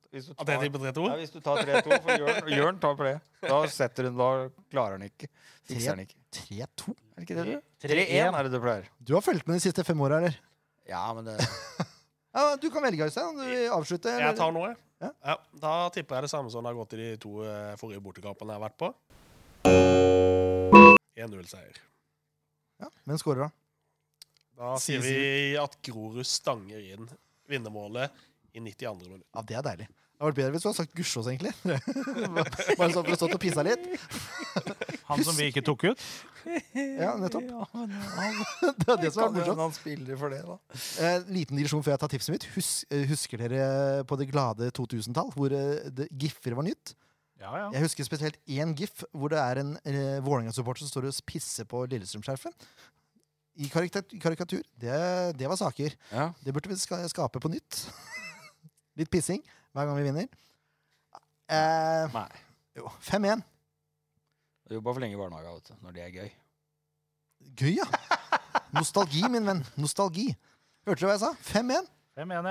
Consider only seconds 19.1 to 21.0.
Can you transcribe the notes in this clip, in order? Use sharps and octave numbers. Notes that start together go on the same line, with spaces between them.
F#2
G#3 F4 B4 B5 C#6 E7